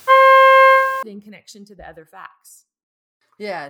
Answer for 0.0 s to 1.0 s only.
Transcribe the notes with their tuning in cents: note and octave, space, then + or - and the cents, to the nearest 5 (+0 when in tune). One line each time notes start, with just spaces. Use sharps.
C5 +30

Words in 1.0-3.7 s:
than connection to the other facts? Yeah.